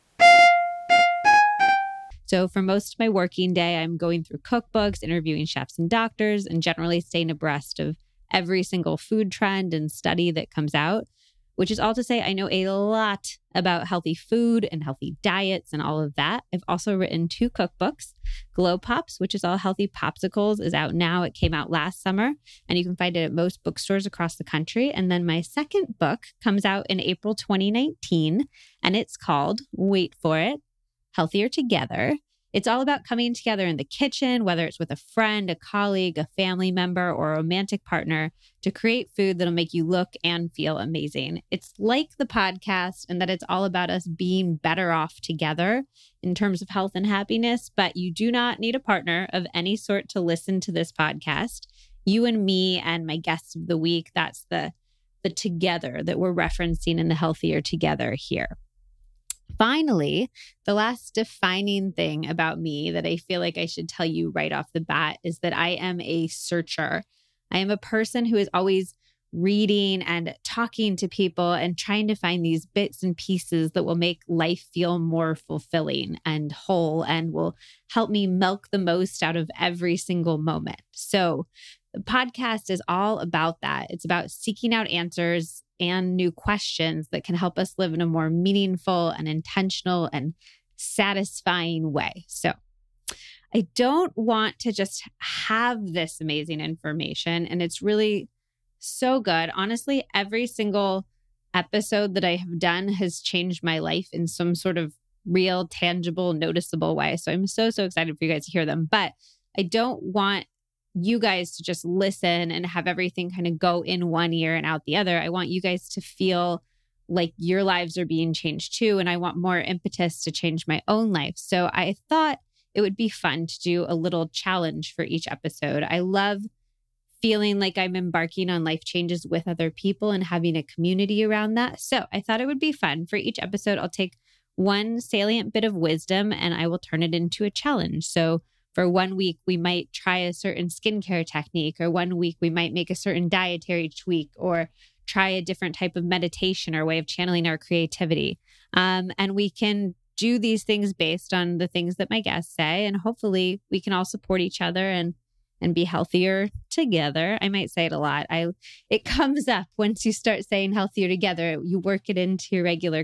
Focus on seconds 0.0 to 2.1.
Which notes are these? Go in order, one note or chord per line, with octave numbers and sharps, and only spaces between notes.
F5
F5
G#5
G5